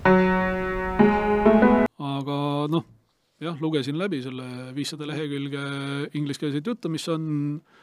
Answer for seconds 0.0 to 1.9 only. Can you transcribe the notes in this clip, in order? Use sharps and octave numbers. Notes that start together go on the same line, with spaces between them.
F#3
G#3
A3
B3